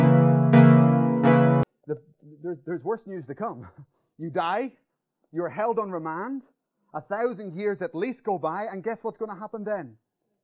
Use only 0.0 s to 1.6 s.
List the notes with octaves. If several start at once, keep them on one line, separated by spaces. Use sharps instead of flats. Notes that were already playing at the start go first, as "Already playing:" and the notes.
Already playing: C#3 E3 A#3 E4 B4
C#3 E3 A#3 E4 B4
C#3 E3 A#3 E4 B4